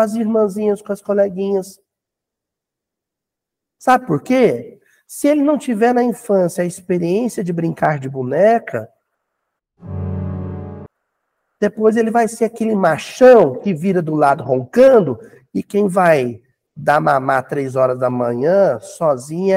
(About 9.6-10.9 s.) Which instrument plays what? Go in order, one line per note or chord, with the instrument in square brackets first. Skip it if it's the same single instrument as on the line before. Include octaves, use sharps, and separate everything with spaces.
[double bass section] F#2 D3 F#3 G#3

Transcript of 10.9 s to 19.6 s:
depois ele vai ser aquele machão que vira do lado roncando e quem vai dar mamar três horas da manhã sozinha